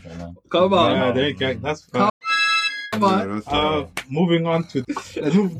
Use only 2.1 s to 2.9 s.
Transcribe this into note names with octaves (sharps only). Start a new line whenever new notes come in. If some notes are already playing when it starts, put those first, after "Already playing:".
E6 G#6 C7